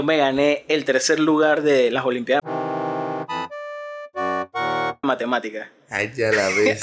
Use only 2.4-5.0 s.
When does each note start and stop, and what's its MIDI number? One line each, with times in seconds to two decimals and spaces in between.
2.44 3.22 48
2.44 3.22 51
2.44 3.22 52
3.29 3.44 41
3.29 3.44 52
3.29 3.44 81
3.29 3.44 83
3.29 3.44 87
3.51 4.05 74
4.16 4.42 42
4.16 4.42 66
4.16 4.42 74
4.55 4.90 39
4.55 4.90 46
4.55 4.90 70
4.55 4.90 78
4.55 4.90 85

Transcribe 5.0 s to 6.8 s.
de Matemáticas Ay, ya la bestia.